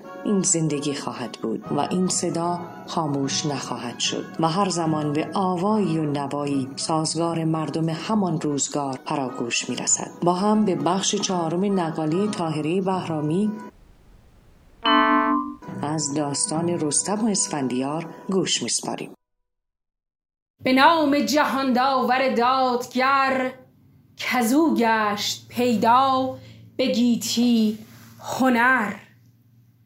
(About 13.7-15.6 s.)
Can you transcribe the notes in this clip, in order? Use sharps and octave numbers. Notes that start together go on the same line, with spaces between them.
A3 B3 D4 C6